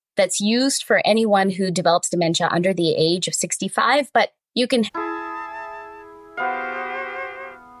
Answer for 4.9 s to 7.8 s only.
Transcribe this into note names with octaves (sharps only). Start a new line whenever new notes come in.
E4 G#4 A5
B3 F#4 G4 C5 F5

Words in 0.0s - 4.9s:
that's used for anyone who develops dementia under the age of 65, but you can